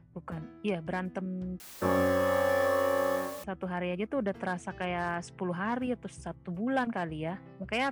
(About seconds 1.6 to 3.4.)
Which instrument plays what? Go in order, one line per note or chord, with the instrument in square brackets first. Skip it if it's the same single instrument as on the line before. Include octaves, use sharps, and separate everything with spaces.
[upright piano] F#2 [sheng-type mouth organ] C4 C#5 D5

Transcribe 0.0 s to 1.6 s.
bukan. Iya berantem